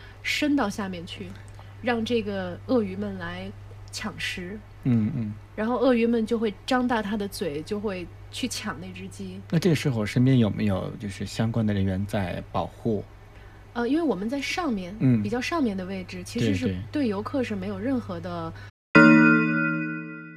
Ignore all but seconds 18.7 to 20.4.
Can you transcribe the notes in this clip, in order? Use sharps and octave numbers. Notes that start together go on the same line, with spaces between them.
E3 D#4 F6 F#6 B6 D#7